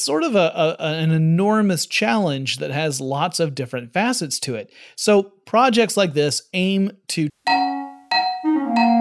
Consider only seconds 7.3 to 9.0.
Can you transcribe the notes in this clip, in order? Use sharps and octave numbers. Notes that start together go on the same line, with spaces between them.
C#4 F#5 A#5
F#5 A#5
D#4
C#4
A#3
F#5 A#5